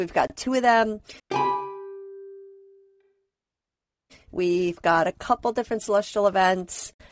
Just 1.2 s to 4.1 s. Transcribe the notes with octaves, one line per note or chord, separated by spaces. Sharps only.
G4 G#5 B5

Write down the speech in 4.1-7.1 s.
We've got a couple different celestial events,